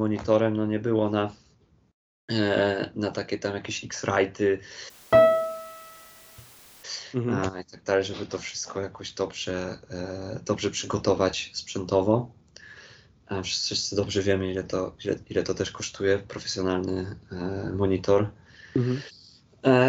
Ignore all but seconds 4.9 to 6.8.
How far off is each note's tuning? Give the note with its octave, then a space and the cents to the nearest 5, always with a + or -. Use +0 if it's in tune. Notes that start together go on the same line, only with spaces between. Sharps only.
E5 -25